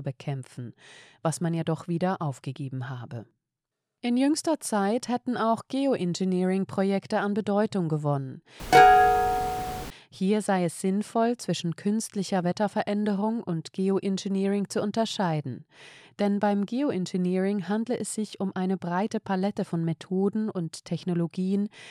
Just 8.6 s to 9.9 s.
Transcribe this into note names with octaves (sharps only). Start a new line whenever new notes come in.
G#4 A#4 F#5